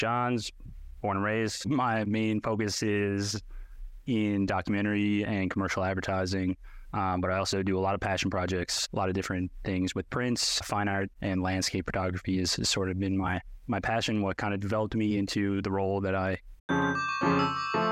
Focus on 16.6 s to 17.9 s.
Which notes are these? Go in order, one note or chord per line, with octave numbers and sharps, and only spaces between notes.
F2 C#3 F3 C#4 G6
G6
D6
C#6
F2 C#3 F3 C#4 D6
E6
D6
F3 A3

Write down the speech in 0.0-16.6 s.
John's, born and raised. My main focus is in documentary and commercial advertising. Um, but I also do a lot of passion projects, a lot of different things with prints, fine art, and landscape photography has, has sort of been my my passion. What kind of developed me into the role that I